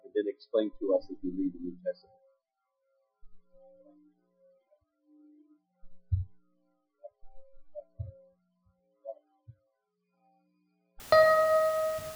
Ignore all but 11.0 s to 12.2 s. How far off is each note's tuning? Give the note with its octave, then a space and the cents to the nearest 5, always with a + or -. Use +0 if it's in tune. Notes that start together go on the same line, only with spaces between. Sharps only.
D#5 +25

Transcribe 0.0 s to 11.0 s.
And then explained to us as we read the New Testament.